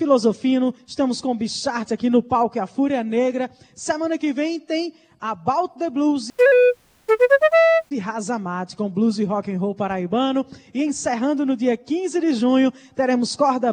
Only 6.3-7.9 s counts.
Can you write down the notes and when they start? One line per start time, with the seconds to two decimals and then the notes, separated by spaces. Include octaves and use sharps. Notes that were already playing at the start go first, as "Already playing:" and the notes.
6.39 B4
6.46 C#5
6.52 B4
7.09 A4
7.20 B4
7.30 C#5
7.41 D#5
7.52 E5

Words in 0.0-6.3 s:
Filosofino, estamos com Bichart aqui no palco e a Fúria Negra. Semana que vem tem About the Blues